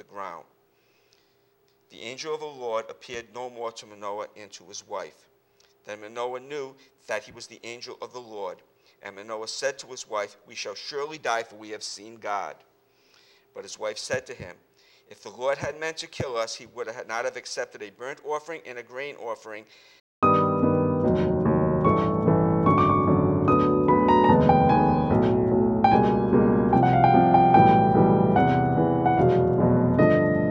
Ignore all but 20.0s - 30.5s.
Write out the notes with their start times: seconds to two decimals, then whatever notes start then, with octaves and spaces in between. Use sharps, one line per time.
20.23 G2 D#3 G3 B3 D#6
20.63 G2 D#3 G3 B3
21.04 F1 D#2 D#3 F#3
21.44 F1 D#2 D#3 F#3
21.85 A1 G2 E3 A3 C#6
22.25 A1 G2 E3 A3
22.66 G#1 F#2 D3 C#6
22.78 D6
22.89 C#6
23.07 G#1 F#2 D3
23.48 D2 D3 F#3 B3 D#6
23.88 D2 D3 F#3 B3 B5
24.08 A#5
24.24 A#5
24.29 F1 D#2 D#3 G#3 B3 A5
24.49 G5
24.69 F1 D#2 D#3 G#3 B3 G#5
25.10 B1 A2 F#3
25.51 B1 A2 F#3
25.84 G5
25.91 C#2 B2 G3 A#3 G#5
26.32 C#2 B2 G3 A#3
26.73 C2 C3 F3 G5
26.83 F#5
26.93 F5
27.04 G5
27.14 C2 C3 F3
27.34 G5
27.54 B1 A2 E3 G3 G5
27.94 B1 A2 E3 G3
28.36 E2 C3 E3 F#5
28.76 E2 C3 E3
29.06 F#5
29.17 F1 E2 B2 F#3 F5
29.58 F1 E2 B2 F#3
29.99 G2 D3 F3 A3 D#5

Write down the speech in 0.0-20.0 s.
ground. The angel of the Lord appeared no more to Manoah and to his wife. Then Manoah knew that he was the angel of the Lord. And Manoah said to his wife, We shall surely die, for we have seen God. But his wife said to him, If the Lord had meant to kill us, he would not have accepted a burnt offering and a grain offering